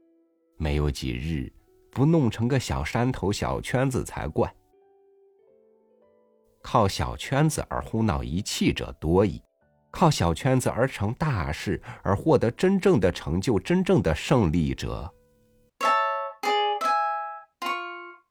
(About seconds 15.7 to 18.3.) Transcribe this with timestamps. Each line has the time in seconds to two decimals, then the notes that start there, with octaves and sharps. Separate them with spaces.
15.81 C#5 E5 A5
16.43 G#4 D5
16.81 E5 G#5
17.62 F4 C#6